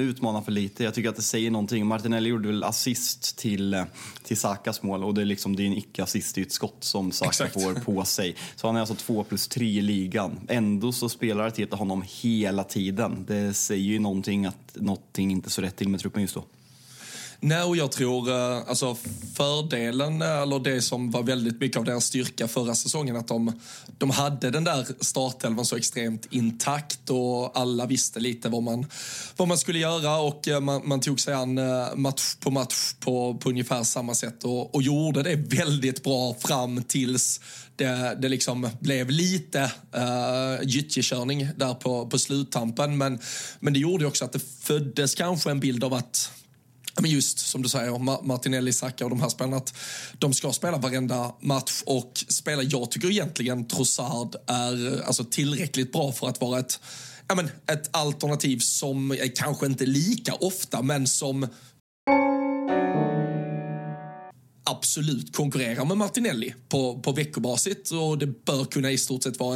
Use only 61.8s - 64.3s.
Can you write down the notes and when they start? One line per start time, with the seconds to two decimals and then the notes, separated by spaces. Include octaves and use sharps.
62.07 C#4 C5 G#5 A5 C#7
62.68 F#3 D4 F#4
62.94 D#3 A3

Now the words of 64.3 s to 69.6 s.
absolut konkurrerar med Martinelli på, på veckobasis och det bör kunna i stort sett vara